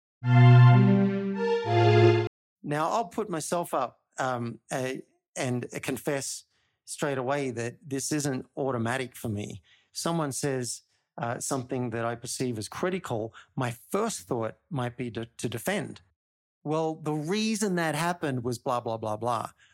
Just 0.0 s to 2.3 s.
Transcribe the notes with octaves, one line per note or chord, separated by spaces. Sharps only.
B2 F5 A5 C6
G3
A#4 A5
A2 F4 G#4 F5 A5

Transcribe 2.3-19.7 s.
Now, I'll put myself up um, and confess straight away that this isn't automatic for me. Someone says uh, something that I perceive as critical, my first thought might be to, to defend. Well, the reason that happened was blah, blah, blah, blah.